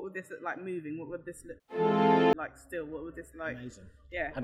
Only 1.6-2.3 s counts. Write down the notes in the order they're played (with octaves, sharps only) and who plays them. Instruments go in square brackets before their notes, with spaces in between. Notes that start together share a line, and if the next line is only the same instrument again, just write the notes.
[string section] E3 G#3 C4 F4 A4